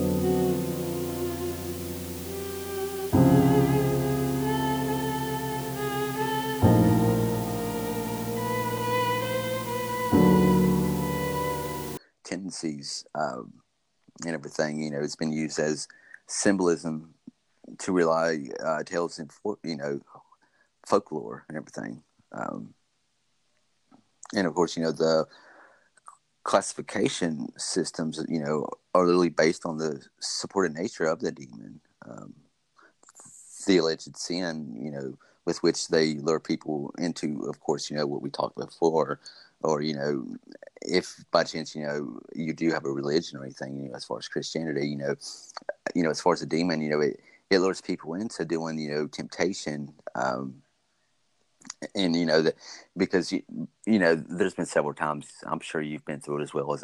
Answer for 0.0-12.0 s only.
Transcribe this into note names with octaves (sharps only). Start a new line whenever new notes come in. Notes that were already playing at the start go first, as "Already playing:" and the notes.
Already playing: F2 D3 F#3 B3
F#4
F4
G4
C#2 C3 F3 G#4
G#4
A4
A4
G#4
A4
A#1 A2 F3 A#3 D#4 A#4
A#4
B4
B4
C5
B4
D#2 D3 F#3 A#3 D4
B4